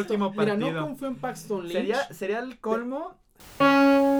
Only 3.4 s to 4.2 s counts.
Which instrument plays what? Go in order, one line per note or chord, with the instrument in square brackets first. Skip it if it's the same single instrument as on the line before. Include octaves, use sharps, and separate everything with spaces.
[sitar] C#4